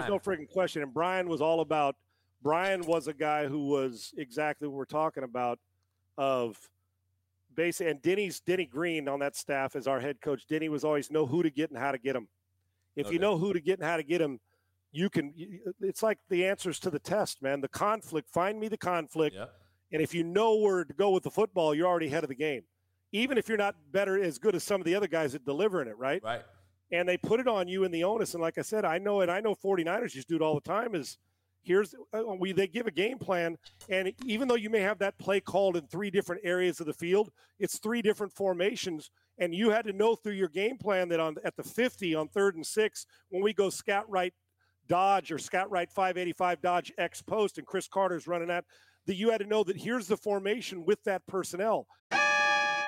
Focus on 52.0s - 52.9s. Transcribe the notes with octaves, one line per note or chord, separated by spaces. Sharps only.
D5 G#5